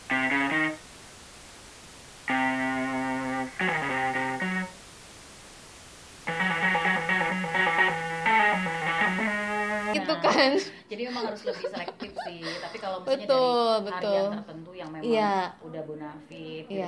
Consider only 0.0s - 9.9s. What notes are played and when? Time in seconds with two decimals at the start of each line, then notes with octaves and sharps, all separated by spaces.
0.11 C3
0.31 C#3
0.51 D#3
2.30 C3
3.61 F#3
3.67 E3
3.75 D#3
3.82 C#3
3.90 C3
4.15 C3
4.42 F#3
6.28 E3
6.40 F#3
6.50 E3
6.63 F#3
6.74 E3
6.85 F#3
6.97 E3
7.09 F#3
7.21 E3
7.31 F#3
7.44 E3
7.54 F#3
7.66 E3
7.78 F#3
7.89 E3
8.26 A3
8.39 G#3
8.53 F#3
8.66 E3
8.81 D#3
8.86 E3
9.01 G#3
9.07 F#3
9.20 A3
9.27 G#3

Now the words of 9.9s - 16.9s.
gitu Nah, kan. Jadi memang harus lebih selektif sih. Tapi kalau misalnya Betul, dari betul. harian tertentu yang memang Iya. udah bonafit, Iya.